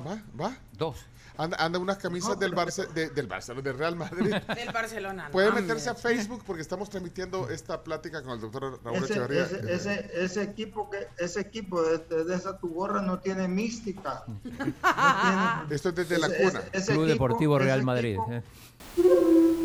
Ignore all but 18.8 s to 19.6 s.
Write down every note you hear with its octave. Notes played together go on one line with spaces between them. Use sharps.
F4
F#4
C5
F4
E4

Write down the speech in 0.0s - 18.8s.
va, va. Dos. Anda, anda unas camisas del, Barce- de- del Barcelona, del Real Madrid. Del Barcelona. no, Puede hombre. meterse a Facebook porque estamos transmitiendo esta plática con el doctor Raúl Ese, Echeverría. ese, ese, ese equipo que ese equipo de, de- de esa tu gorra no tiene mística. No tiene- Esto es desde la cuna. ese- ese Club equipo- Deportivo Real equipo- Madrid. eh.